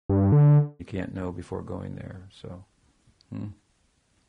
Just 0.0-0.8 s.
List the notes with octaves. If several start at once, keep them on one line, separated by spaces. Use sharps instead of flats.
G2
G2
D3